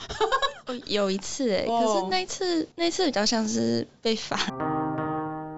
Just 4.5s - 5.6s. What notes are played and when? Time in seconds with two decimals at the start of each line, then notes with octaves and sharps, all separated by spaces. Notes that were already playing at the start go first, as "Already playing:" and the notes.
Already playing: C3 G4
4.60 D#3
4.98 D#3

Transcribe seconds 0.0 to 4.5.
嗯有一次哎、欸，可是那一次那一次比较像是被罚